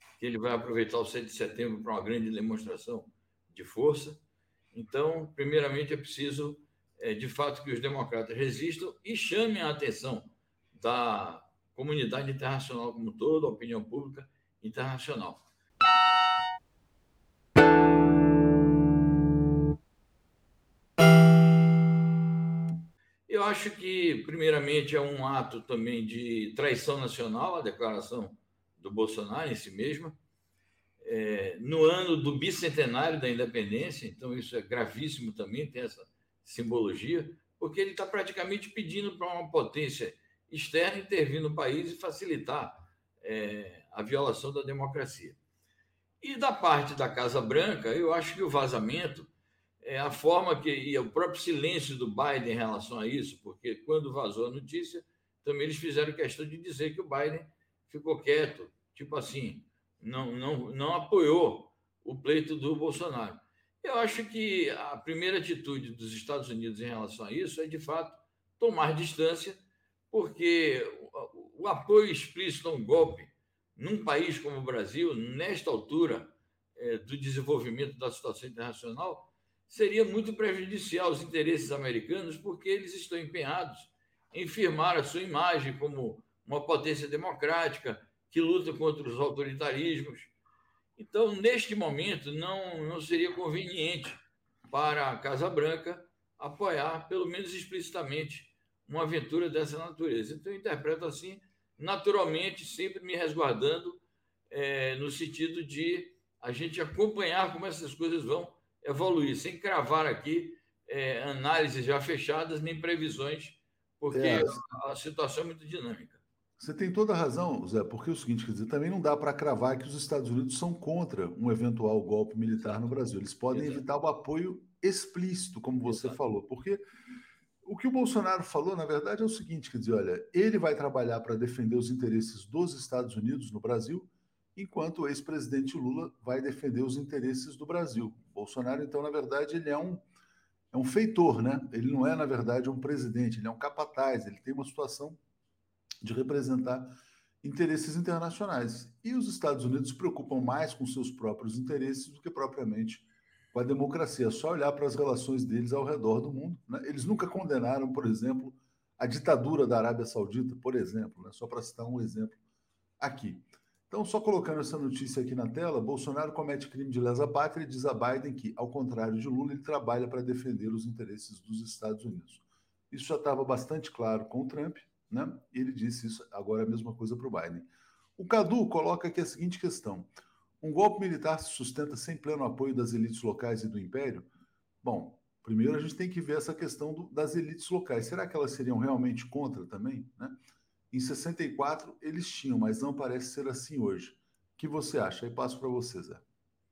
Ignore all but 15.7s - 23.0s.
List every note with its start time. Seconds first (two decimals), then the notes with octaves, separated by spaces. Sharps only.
15.81 F#5 A#5 E6
17.57 D2 D3 E3 D4 A4 F#5
20.99 E3 E4 G4 F5